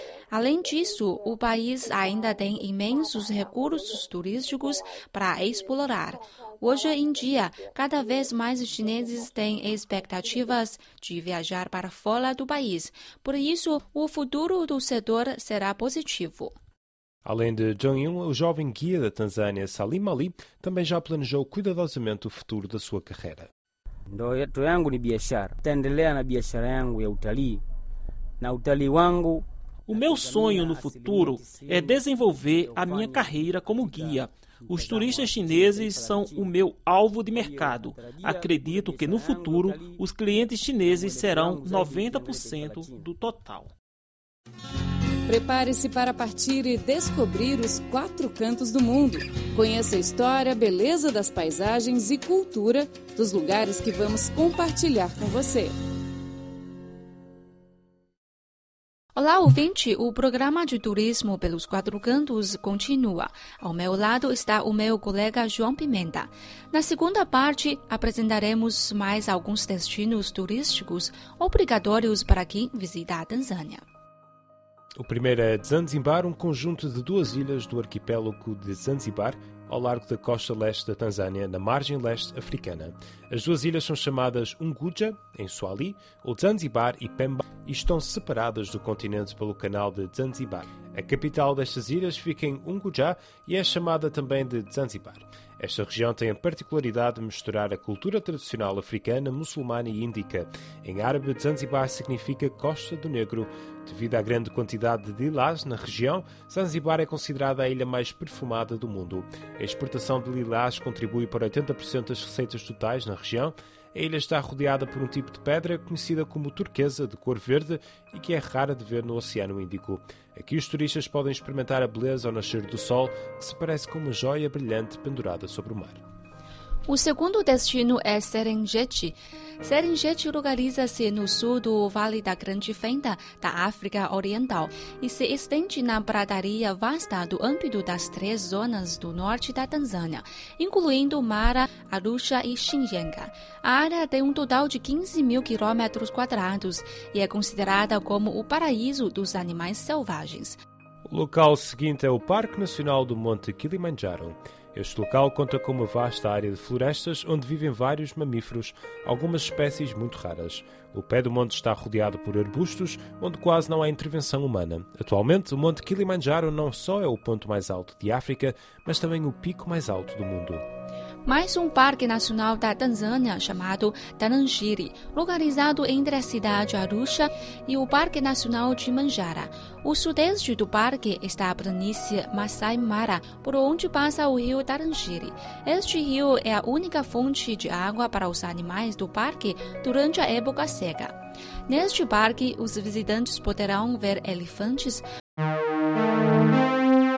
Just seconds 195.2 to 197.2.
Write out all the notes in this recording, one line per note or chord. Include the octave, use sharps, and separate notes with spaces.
D#3
A3
C4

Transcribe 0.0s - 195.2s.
Além disso, o país ainda tem imensos recursos turísticos para explorar. Hoje em dia, cada vez mais chineses têm expectativas de viajar para fora do país. Por isso, o futuro do setor será positivo. Além de Zhang Yun, o jovem guia da Tanzânia Salim Ali também já planejou cuidadosamente o futuro da sua carreira. Ndoto yangu ni biashara, na biashara yangu ya utalii na utalii wangu O meu sonho no futuro é desenvolver a minha carreira como guia. Os turistas chineses são o meu alvo de mercado. Acredito que no futuro os clientes chineses serão 90% do total. Prepare-se para partir e descobrir os quatro cantos do mundo. Conheça a história, beleza das paisagens e cultura dos lugares que vamos compartilhar com você. Olá, ouvinte! O programa de turismo pelos quatro cantos continua. Ao meu lado está o meu colega João Pimenta. Na segunda parte, apresentaremos mais alguns destinos turísticos obrigatórios para quem visita a Tanzânia. O primeiro é Zanzibar, um conjunto de duas ilhas do arquipélago de Zanzibar, ao largo da costa leste da Tanzânia, na margem leste africana. As duas ilhas são chamadas Unguja, em Swahili, ou Zanzibar e Pemba, e estão separadas do continente pelo canal de Zanzibar. A capital destas ilhas fica em Unguja e é chamada também de Zanzibar. Esta região tem a particularidade de misturar a cultura tradicional africana, muçulmana e índica. Em árabe, Zanzibar significa Costa do Negro. Devido à grande quantidade de lilás na região, Zanzibar é considerada a ilha mais perfumada do mundo. A exportação de lilás contribui para 80% das receitas totais na região. A ilha está rodeada por um tipo de pedra conhecida como turquesa, de cor verde e que é rara de ver no Oceano Índico. Aqui os turistas podem experimentar a beleza ao nascer do sol, que se parece com uma joia brilhante pendurada sobre o mar. O segundo destino é Serengeti. Serengeti localiza-se no sul do Vale da Grande Fenda, da África Oriental, e se estende na pradaria vasta do âmbito das três zonas do norte da Tanzânia, incluindo Mara, Arusha e Shinyanga. A área tem um total de 15 mil quilômetros quadrados e é considerada como o paraíso dos animais selvagens. O local seguinte é o Parque Nacional do Monte Kilimanjaro. Este local conta com uma vasta área de florestas onde vivem vários mamíferos, algumas espécies muito raras. O pé do monte está rodeado por arbustos, onde quase não há intervenção humana. Atualmente, o Monte Kilimanjaro não só é o ponto mais alto de África, mas também o pico mais alto do mundo. Mais um parque nacional da Tanzânia chamado Tarangire, localizado entre a cidade Arusha e o Parque Nacional de Manjara. O sudeste do parque está a planície Masai Mara, por onde passa o rio Tarangire. Este rio é a única fonte de água para os animais do parque durante a época seca. Neste parque, os visitantes poderão ver elefantes,